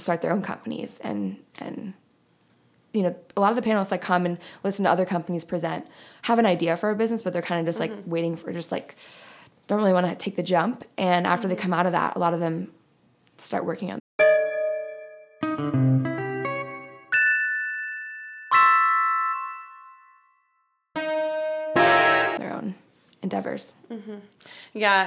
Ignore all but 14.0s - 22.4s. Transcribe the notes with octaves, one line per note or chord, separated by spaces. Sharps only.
A4 D5 D#5
D#4
D3
C3
E4
G4
C#5
F#6 A6 E7
C6 C#6 E6 A6 B6 E7
D#4
A2 D#3 F4 G4 E5 G#5 A#5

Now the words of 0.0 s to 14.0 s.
start their own companies and and you know a lot of the panelists that come and listen to other companies present have an idea for a business but they're kind of just like waiting for just like don't really want to take the jump and after they come out of that a lot of them start working on